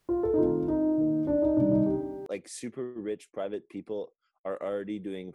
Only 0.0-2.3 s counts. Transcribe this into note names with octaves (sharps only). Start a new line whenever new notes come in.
F4
A4
D#4
D#3 A3 C4 F4
D#4
D#3 A#3
D4
D#4
C3 D#3 G3 D4
D#4
G4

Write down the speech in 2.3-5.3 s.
like super rich private people are already doing